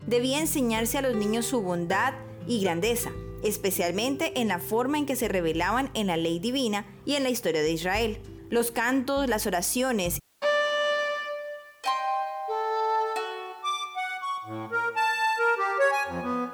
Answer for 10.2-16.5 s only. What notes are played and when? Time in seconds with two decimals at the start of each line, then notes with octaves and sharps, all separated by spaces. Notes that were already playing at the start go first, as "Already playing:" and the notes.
10.42 D5
11.84 D#5 G5 C6
12.48 A4
13.16 F#4
13.64 D6
13.96 F#5
14.22 C#6
14.45 A2
14.72 A#4
14.96 A5
15.38 A#4
15.58 G4
15.79 C#5
15.92 G#5
16.07 F2
16.22 B3